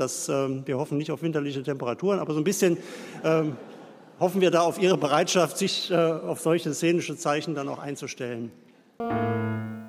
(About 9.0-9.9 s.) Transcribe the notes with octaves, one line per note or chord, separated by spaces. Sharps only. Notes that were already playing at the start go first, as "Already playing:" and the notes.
Already playing: A#3
A2